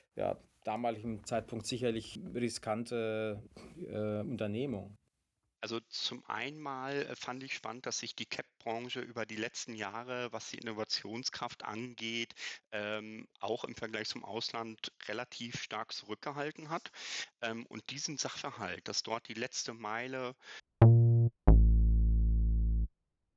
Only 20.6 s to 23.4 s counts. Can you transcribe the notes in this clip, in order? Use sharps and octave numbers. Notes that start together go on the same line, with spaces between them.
A#2
A1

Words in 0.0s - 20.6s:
ja, damaligen Zeitpunkt sicherlich riskante äh, Unternehmung? Also zum einen mal äh, fand ich spannend, dass sich die CAP-Branche über die letzten Jahre, was die Innovationskraft angeht, ähm, auch im Vergleich zum Ausland relativ stark zurückgehalten hat. Ähm, und diesen Sachverhalt, dass dort die letzte Meile